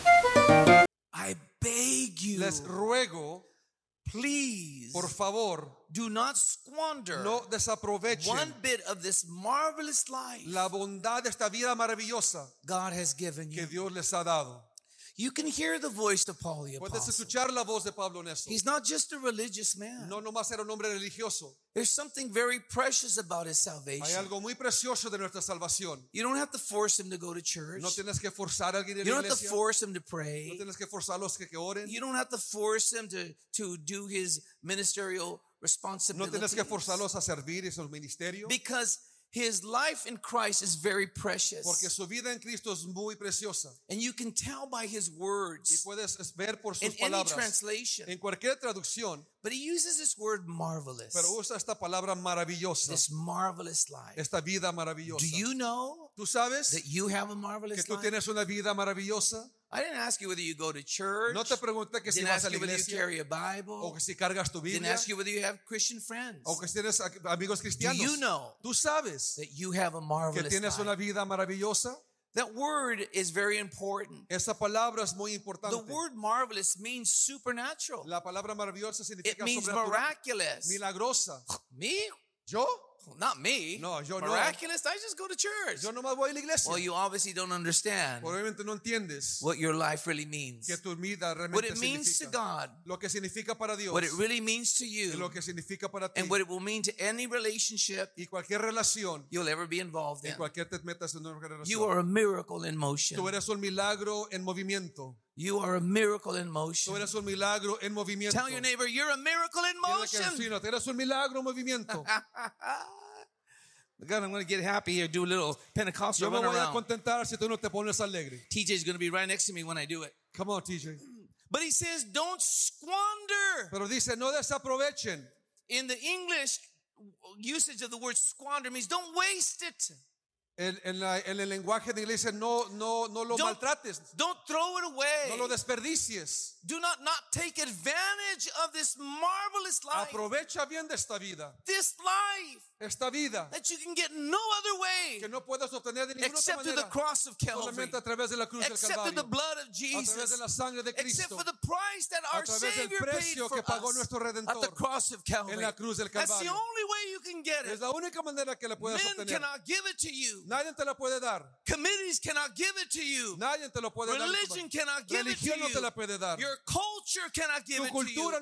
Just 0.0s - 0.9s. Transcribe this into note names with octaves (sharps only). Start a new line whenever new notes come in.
F5
B4
D5
D#3 G5
F3 F5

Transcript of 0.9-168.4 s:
I beg you, les ruego, please por favor, do not squander no one desaprovechen bit of this marvelous life la bondad de esta vida maravillosa God has given que you. Dios les ha dado. You can hear the voice of Paul the Puedes apostle. escuchar la voz de Pablo en eso. He's not just a religious man. No nomás era un hombre religioso. There's something very precious about his Hay salvation. algo muy precioso de nuestra salvación. You don't have to force him to go to church. No tienes que forzar a alguien en You la don't have to iglesia. force him to No pray. tienes que forzar a los que, que oren. You don't have to force him to, to do his ministerial No responsibilities. tienes que forzarlos a servir en su ministerio. Because his life in Christ is very precious. Porque su vida en Cristo es muy preciosa. And you can tell by his Y words puedes ver por sus in sus any translation. En cualquier traducción, But he uses this word marvelous. pero usa esta palabra maravillosa. This marvelous life. Esta vida maravillosa. Do you know ¿Tú sabes that you have a marvelous que tú life? tienes una vida maravillosa? I didn't ask you whether you go to church. No te pregunté que si vas a la you whether you iglesia carry a o Bible. que si cargas tu Biblia. Didn't ask you whether you have Christian friends. o que si tienes amigos cristianos. Do you know Tú sabes that you have a que tienes life. una vida maravillosa. That word is very important. Esa palabra es muy importante. The word marvelous means supernatural. La palabra maravillosa significa It means miraculous. milagrosa. Me? ¿Yo? Not me. No, yo no. miraculous. I just go to church. Yo nomás voy a la iglesia. Well, you obviously don't understand Obviamente no entiendes what your life really means. que tu vida What realmente it means to significa. God. Lo que significa para Dios. What it really means to you. lo que significa para ti. And what it will mean to any relationship Y cualquier relación, you'll ever be involved en in. cualquier te metas en una You relación. are a miracle in motion. Tú eres un milagro en movimiento. You are a miracle in Tú motion. eres un milagro en movimiento. Tell your neighbor, you're a miracle in Dile que al motion. vecino, "Tú eres un milagro en movimiento. God, I'm going to get happy here, do a little Pentecostal Yo me voy a contentar si tú no te pones alegre. TJ's going to be right next to me when I do it. Come on, TJ. But he says, don't squander. Pero dice, no desaprovechen. In the English usage of the word squander means don't waste it. En, en la- en el lenguaje de iglesia, no, no, no lo Don't- maltrates. Don't throw it away. No lo desperdicies. Do not not take advantage of this marvelous life. Aprovecha bien de esta vida. This life Esta vida that you can get no other way que no puedes obtener de ninguna otra except through the manera. cross of Calvary. Solamente a través de la cruz del Except through the Calvario. blood of A través de Jesus. la sangre de Except Cristo. for the price that our través del Savior paid precio for que pagó us nuestro at the Redentor cross of Calvary. en la cruz del That's the Calvario. only you can get Es it. la única manera que le puedes Men obtener. cannot give it to you. Nadie te la puede dar. Committees cannot give it to you. Nadie te lo puede Religion dar. cannot give it to Religión no te la you. puede dar. Your culture cannot give Tu it to cultura you.